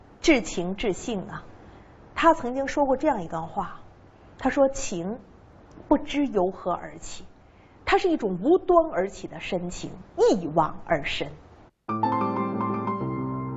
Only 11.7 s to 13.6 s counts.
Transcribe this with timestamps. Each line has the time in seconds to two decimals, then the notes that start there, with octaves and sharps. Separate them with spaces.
11.88 A2 D6
12.03 C4 A5
12.12 C6
12.21 G3 D6
12.36 G3 C6
12.53 A2
12.61 C6
12.70 G3 D6
12.86 G3 C6
13.00 C2
13.16 C3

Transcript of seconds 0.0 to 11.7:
至情至性啊，他曾经说过这样一段话：他说情不知由何而起，它是一种无端而起的深情，一往而深。